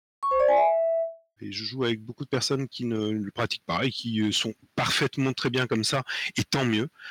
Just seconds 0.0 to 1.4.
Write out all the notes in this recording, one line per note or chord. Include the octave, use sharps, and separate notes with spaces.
C#6
C5
D5
G#5
E5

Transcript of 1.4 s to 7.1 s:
Et je joue avec beaucoup de personnes qui ne le pratiquent pas et qui euh, sont parfaitement très bien comme ça et tant mieux.